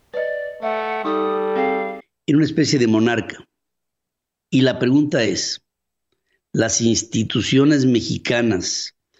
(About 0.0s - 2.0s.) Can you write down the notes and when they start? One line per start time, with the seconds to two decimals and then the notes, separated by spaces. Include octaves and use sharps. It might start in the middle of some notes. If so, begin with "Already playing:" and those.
0.14 B4 D5 D#5
0.63 A3 E5 F#5
1.05 G3 D#4 A4 D#6
1.56 C4 G#4 F5 G5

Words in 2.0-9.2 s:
en una especie de monarca. Y la pregunta es, ¿las instituciones mexicanas